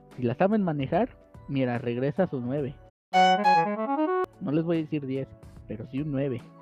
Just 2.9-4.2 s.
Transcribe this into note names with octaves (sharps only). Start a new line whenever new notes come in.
F#3 F#5
G#3
F#3 G#5
E3
G#3
A3
C#4
D#4
F#4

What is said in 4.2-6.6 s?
No les voy a decir 10, pero sí un 9.